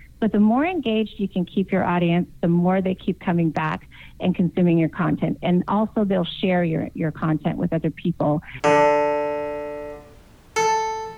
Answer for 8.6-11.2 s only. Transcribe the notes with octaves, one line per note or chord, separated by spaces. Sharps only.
D3
A4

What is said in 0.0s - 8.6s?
But the more engaged you can keep your audience, the more they keep coming back and consuming your content. And also they'll share your, your content with other people.